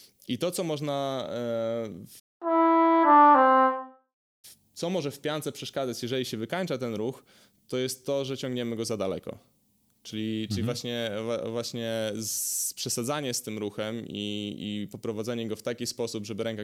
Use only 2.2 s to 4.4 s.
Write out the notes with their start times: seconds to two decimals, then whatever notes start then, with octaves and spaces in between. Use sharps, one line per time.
2.44 E4
3.05 D4
3.35 C4